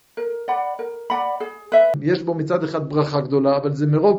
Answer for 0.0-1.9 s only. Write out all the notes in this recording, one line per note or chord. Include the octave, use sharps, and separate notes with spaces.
A#4
D5 F#5 B5
A#4
D5 F#5 B5
G#4
B4 E5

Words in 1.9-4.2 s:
יש בו מצד אחד ברכה גדולה, אבל זה מרוב